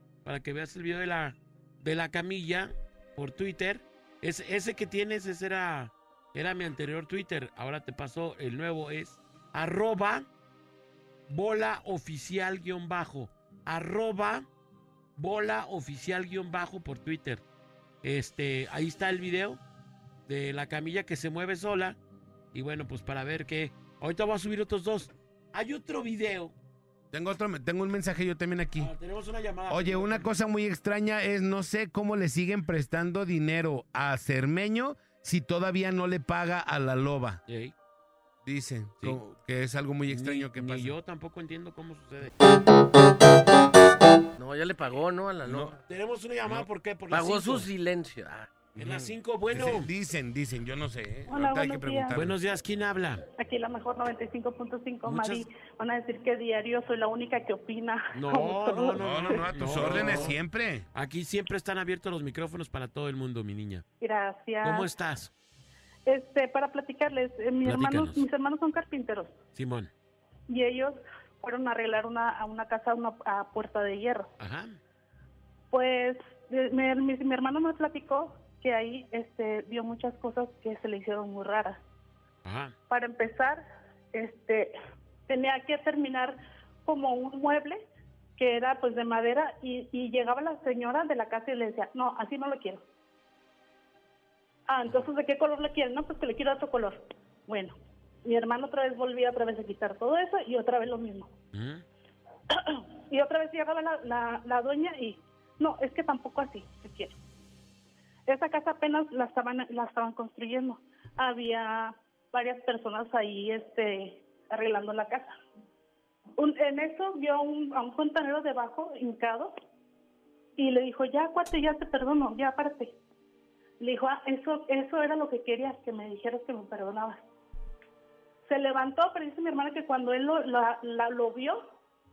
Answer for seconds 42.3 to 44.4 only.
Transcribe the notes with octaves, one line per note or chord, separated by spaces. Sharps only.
C#3 G3
C#2
C#3 G3
C#2 E5 G5
C#3 G3
F#2 D5 F#5
E3 G3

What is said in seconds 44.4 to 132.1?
No, ya le pagó, ¿no? A la No. Tenemos una llamada, No. ¿por qué? Por Pagó su silencio. Ah. En las 5, bueno. Dicen, dicen, yo no sé. ¿eh? Hola, Ahorita hay que buenos días. preguntar. Buenos días, ¿quién habla? Aquí la mejor 95.5, Muchas- Mari. Van a decir que diario soy la única que opina. No, no. No, no, no, a tus No. órdenes siempre. Aquí siempre están abiertos los micrófonos para todo el mundo, mi niña. Gracias. ¿Cómo estás, Este, para platicarles, eh, mis, Platícanos. hermanos, mis hermanos son carpinteros Simón? Y ellos fueron a arreglar una, a una casa una, a puerta de hierro. Ajá. Pues eh, mi, mi- mi hermano me platicó que ahí este, vio muchas cosas que se le hicieron muy raras. Ajá. Para empezar, este, tenía que terminar como un mueble que era pues de madera y, y llegaba la señora de la casa y le decía, no, así no lo quiero. Ah, entonces, ¿de qué color le quieren? No, pues que le quiero otro color. Bueno, mi hermano otra vez volvía otra vez a quitar todo eso y otra vez lo mismo. Ujú. y otra vez llegaba la, la, la dueña y, no, es que tampoco así se quiere. Esa casa apenas la estaban, la estaban construyendo. Había varias personas ahí este, arreglando la casa. Un- en eso vio a un, a un fontanero debajo, hincado, y le dijo, ya, cuate, ya te perdono, ya, aparte. Le dijo, ah, eso, eso era lo que querías, que me dijeras que me perdonabas. Se levantó, pero dice mi hermana que cuando él lo, la- la- lo vio,